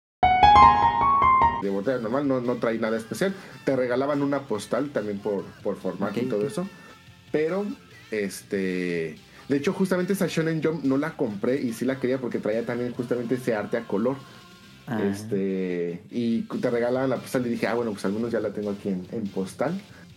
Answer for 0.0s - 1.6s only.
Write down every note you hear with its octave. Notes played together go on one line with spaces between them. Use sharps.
F#5
G#5
C6
A#5
A#5
C#6
C6
A#5